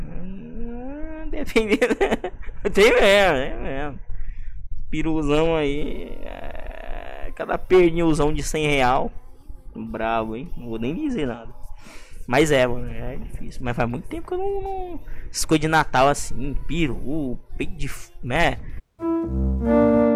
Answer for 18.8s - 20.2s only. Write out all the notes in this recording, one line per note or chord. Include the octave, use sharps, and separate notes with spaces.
E4
C2
A#3 D4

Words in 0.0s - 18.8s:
Hum, dependendo. tem mesmo, é mesmo. Peruzão aí. É... Cada pernilzão de 100 real. Bravo, hein? Não vou nem dizer nada. Mas é, mano, é difícil. Mas faz muito tempo que eu não. não... Essas coisas de Natal assim, peru, peito de. né?